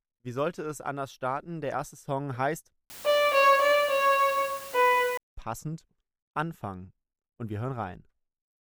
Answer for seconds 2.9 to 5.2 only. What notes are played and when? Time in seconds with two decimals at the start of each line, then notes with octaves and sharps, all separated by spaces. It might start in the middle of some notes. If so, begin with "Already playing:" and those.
3.05 D5
3.33 C#5
3.61 D5
3.90 C#5
4.74 B4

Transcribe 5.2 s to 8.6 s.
passend Anfang. Und wir hören rein.